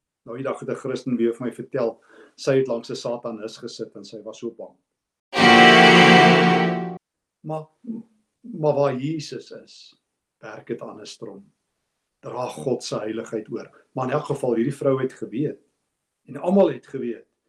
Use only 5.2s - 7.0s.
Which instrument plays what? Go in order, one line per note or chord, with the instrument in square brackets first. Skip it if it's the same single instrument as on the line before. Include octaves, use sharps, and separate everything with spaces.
[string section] D3 F3 A#3 E4 F#4 G4